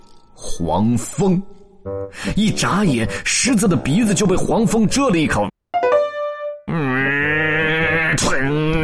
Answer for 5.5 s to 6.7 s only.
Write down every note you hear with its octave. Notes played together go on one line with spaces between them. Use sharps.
F5
B4
D5